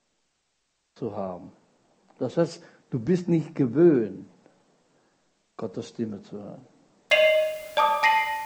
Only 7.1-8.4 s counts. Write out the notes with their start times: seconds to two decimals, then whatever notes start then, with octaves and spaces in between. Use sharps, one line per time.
7.11 D5 D#5 C7 D#7 F7 F#7
7.77 D5 A5 D6 D#6
8.03 A5 A#6 C7 D#7 F#7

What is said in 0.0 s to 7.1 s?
zu haben. Das heißt, du bist nicht gewöhnt, Gottes Stimme zu hören